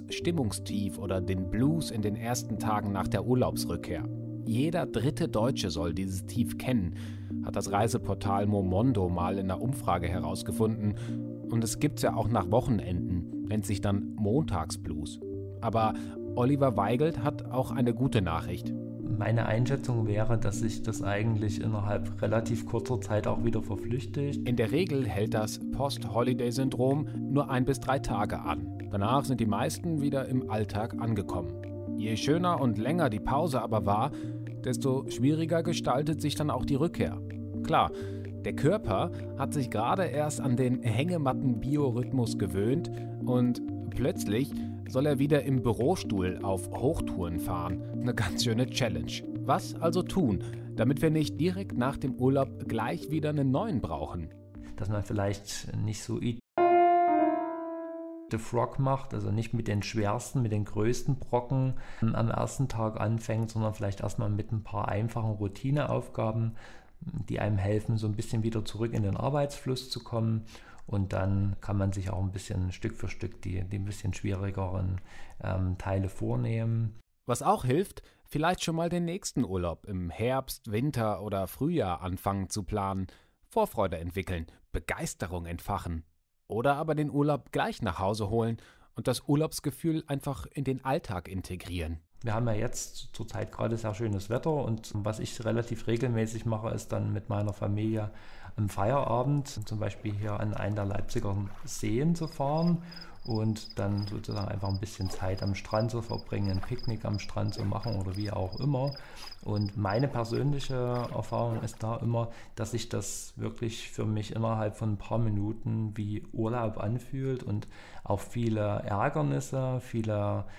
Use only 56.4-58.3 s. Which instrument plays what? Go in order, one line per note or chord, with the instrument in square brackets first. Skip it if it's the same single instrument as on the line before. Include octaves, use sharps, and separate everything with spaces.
[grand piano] F4
D#4
E4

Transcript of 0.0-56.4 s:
Stimmungstief oder den Blues in den ersten Tagen nach der Urlaubsrückkehr. Jeder dritte Deutsche soll dieses Tief kennen, hat das Reiseportal Momondo mal in einer Umfrage herausgefunden. Und es gibt's ja auch nach Wochenenden, nennt sich dann Montagsblues. Aber Oliver Weigelt hat auch eine gute Nachricht. Meine Einschätzung wäre, dass sich das eigentlich innerhalb relativ kurzer Zeit auch wieder verflüchtigt. In der Regel hält das Post-Holiday-Syndrom nur ein bis drei Tage an. Danach sind die meisten wieder im Alltag angekommen. Je schöner und länger die Pause aber war, desto schwieriger gestaltet sich dann auch die Rückkehr. Klar, der Körper hat sich gerade erst an den Hängematten-Biorhythmus gewöhnt und plötzlich soll er wieder im Bürostuhl auf Hochtouren fahren. Eine ganz schöne Challenge. Was also tun, damit wir nicht direkt nach dem Urlaub gleich wieder einen neuen brauchen? dass man vielleicht nicht so Eat